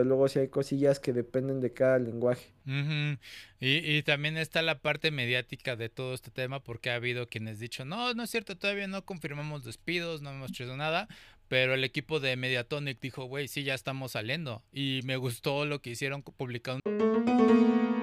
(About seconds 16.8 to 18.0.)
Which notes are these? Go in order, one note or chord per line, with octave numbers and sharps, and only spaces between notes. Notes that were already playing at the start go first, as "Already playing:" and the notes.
G#3
A3
A#3
B3
A3
A#3